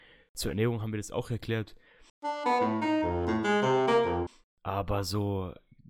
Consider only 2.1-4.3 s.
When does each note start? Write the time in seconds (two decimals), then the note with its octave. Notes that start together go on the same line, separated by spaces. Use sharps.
2.24 D4
2.46 B3
2.61 A2
2.82 D#4
3.03 F2
3.27 A2
3.44 G#3
3.62 C3
3.88 A#3
4.05 F2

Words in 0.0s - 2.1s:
Zur Ernährung haben wir das auch erklärt.